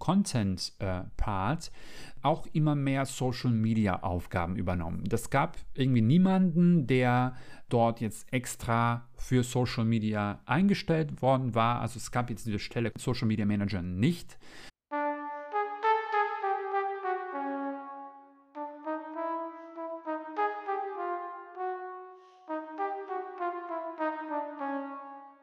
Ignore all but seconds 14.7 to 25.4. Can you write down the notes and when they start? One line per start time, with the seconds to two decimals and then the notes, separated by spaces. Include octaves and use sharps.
14.92 D4
15.53 G#4
15.83 A4
16.13 G#4
16.43 G4
16.73 G4
17.04 F#4
17.33 C#4
18.55 D4
18.86 D#4
19.16 E4
19.77 E4
20.06 D#4
20.37 G#4
20.67 G4
20.97 F4
21.57 F#4
22.49 D#4
22.78 G4
23.09 F#4
23.39 F4
23.70 E4
23.99 D#4
24.30 D4
24.60 C#4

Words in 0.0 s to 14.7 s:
Content-Part äh, auch immer mehr Social-Media-Aufgaben übernommen. Das gab irgendwie niemanden, der dort jetzt extra für Social Media eingestellt worden war. Also es gab jetzt diese Stelle Social Media Manager nicht,